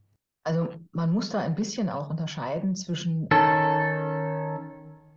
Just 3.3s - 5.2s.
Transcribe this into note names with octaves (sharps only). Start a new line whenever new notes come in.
D#3 C#4 A4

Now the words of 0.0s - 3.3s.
Also man muss da ein bisschen auch unterscheiden zwischen